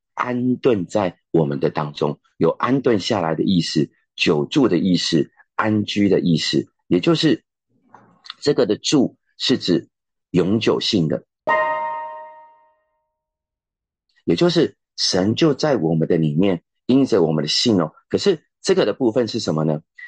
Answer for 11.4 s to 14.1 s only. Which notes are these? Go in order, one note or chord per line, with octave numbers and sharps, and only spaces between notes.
D#5 A#5 C6